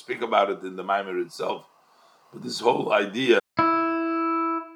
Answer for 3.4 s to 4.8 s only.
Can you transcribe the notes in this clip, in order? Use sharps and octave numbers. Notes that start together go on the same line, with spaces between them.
E4